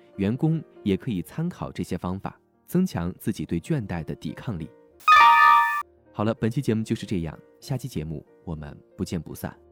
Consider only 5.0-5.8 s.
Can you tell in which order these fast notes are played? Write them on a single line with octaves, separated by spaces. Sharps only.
D#6 A6 D6 A#5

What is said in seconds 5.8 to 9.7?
好了，本期节目就是这样，下期节目我们不见不散。